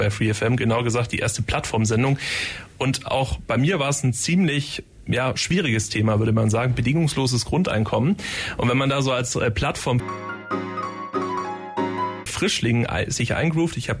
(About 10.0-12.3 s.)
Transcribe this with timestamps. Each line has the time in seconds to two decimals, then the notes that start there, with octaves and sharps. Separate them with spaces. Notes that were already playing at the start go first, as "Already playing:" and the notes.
Already playing: G#2 F#3 C#4
10.08 C#6
10.29 F6
10.51 G#2 F#3 C#4 D#6
10.77 D#6
10.83 C#6
11.13 G#2 F#3 C#4 D#6
11.22 C#6
11.29 B5
11.37 C#6
11.45 G#5
11.77 G#2 F#3 C#4 A#5
11.98 B5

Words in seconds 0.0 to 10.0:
bei FreeFM, genau gesagt die erste Plattformsendung. Und auch bei mir war es ein ziemlich ja, schwieriges Thema, würde man sagen, bedingungsloses Grundeinkommen. Und wenn man da so als äh, Plattform